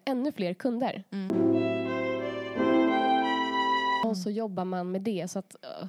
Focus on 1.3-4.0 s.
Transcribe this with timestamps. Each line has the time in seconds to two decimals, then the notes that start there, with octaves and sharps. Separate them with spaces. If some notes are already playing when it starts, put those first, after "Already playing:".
Already playing: A2 F#3 C4 E4 G4
1.53 E5
1.87 C5
2.21 D5
2.55 A3 C4 E4 G4 C5
2.90 G5
3.24 B5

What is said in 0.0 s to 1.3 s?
ännu fler kunder? Mm.